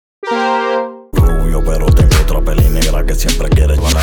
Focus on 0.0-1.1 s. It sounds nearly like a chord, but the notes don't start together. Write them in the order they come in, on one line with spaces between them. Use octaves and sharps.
G4 A#4 A#3 C5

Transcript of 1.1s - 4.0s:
rubio Pero tengo otra peli negra que siempre quiere la